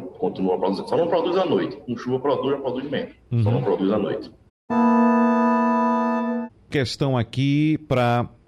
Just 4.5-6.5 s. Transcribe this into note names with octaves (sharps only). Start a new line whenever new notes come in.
A#3 B3 E4 A5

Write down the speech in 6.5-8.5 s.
Questão aqui para